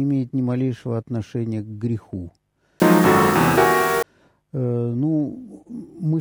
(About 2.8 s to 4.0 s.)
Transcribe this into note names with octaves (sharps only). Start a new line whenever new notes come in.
F3 F#3 G#3 A#3 D#4 F4
G#1 F#2 F#4 A4
E2 C3
F#4 G4 A#4 E5 F#5 G#5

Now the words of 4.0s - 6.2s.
Э, ну, мы